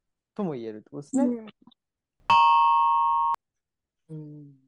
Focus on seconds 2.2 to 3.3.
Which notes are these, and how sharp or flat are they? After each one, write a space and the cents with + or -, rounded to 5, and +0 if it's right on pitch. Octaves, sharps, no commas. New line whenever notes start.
A#5 +0 C#6 -25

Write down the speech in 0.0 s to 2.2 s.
とも言えるってことですね。うん